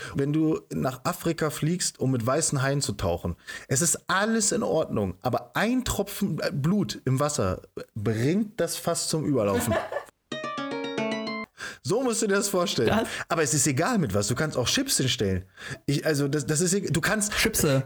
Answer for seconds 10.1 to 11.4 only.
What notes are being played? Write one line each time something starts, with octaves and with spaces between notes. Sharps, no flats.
D#5
D5
C#4
A#4
A#5
A3
B5
C6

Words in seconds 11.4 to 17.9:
So musst du dir das vorstellen. Krass. Aber es ist egal mit was. Du kannst auch Chips hinstellen. Ich, also das, das ist egal. Du kannst Chipse.